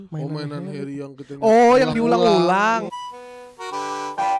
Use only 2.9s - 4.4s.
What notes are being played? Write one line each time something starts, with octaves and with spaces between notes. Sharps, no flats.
B5
B3
F#4 A#4
D3 G4 B4
D4 F4 B4 G5 B5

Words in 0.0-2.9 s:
Oh mainan Harry yang kita Oh, yang diulang-ulang.